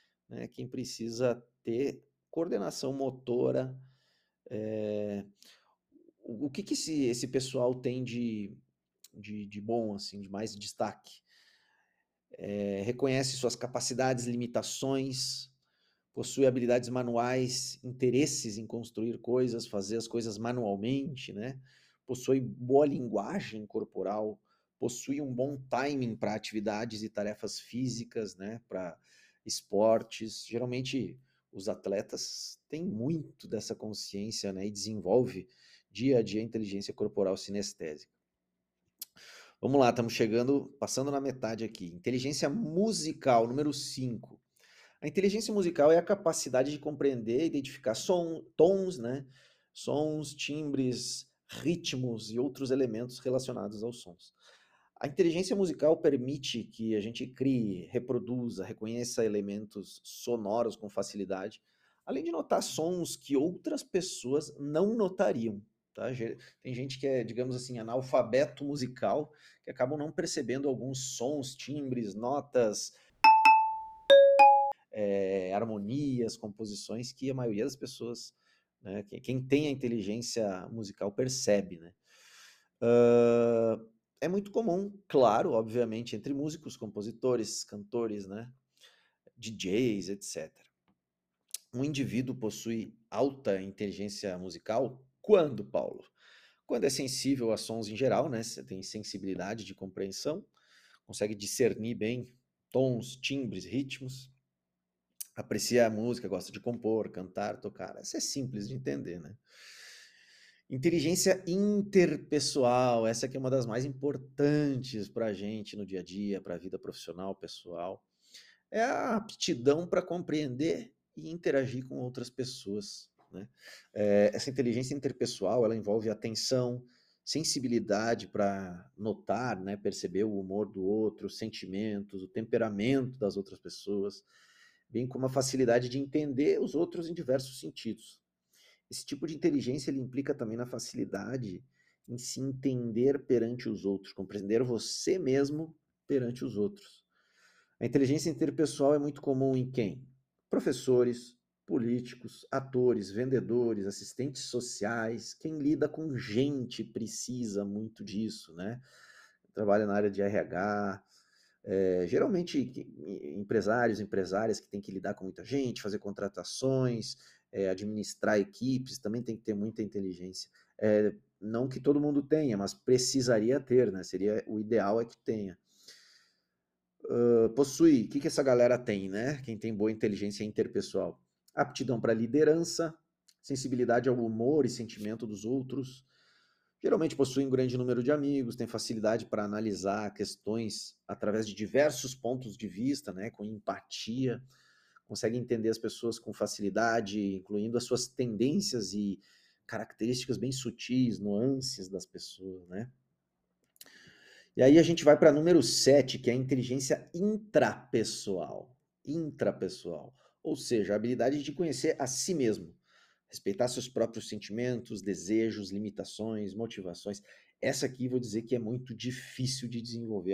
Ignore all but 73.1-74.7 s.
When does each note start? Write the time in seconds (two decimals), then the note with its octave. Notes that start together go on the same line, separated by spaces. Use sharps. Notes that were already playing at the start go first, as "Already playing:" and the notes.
73.24 A5
73.45 A5
74.10 C#5
74.39 G#5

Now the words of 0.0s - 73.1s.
né? quem precisa ter coordenação motora. É... O que, que esse, esse pessoal tem de, de, de bom, assim, de mais destaque? É, reconhece suas capacidades, limitações, possui habilidades manuais, interesses em construir coisas, fazer as coisas manualmente, né? Possui boa linguagem corporal, possui um bom timing para atividades e tarefas físicas, né? Para esportes. Geralmente os atletas têm muito dessa consciência, né? E desenvolve dia a dia inteligência corporal sinestésica. Vamos lá, estamos chegando, passando na metade aqui. Inteligência musical, número 5. A inteligência musical é a capacidade de compreender e identificar som, tons, né? Sons, timbres, ritmos e outros elementos relacionados aos sons. A inteligência musical permite que a gente crie, reproduza, reconheça elementos sonoros com facilidade, além de notar sons que outras pessoas não notariam. Tá? Tem gente que é, digamos assim, analfabeto musical, que acabam não percebendo alguns sons, timbres, notas,